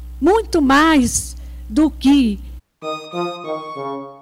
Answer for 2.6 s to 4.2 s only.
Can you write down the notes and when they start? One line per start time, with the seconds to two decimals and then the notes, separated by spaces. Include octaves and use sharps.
2.82 D#3 D#6
3.13 F3 D#6
3.44 D#3 C#6
3.76 C#3